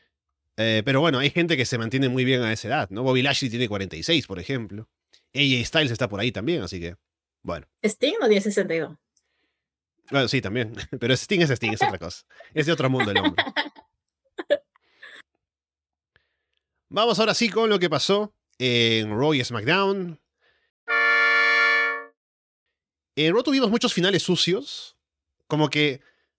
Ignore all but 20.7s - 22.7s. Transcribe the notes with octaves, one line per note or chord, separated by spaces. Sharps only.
C#4 A#4 D5 F5 C#6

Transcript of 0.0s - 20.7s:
eh, pero bueno, hay gente que se mantiene muy bien a esa edad, ¿no? Bobby Lashley tiene 46, por ejemplo. AJ Styles está por ahí también, así que, bueno. Sting no tiene 62. Bueno, sí, también. Pero Sting es Sting, es otra cosa. Es de otro mundo el hombre. Vamos ahora sí con lo que pasó en Raw y SmackDown.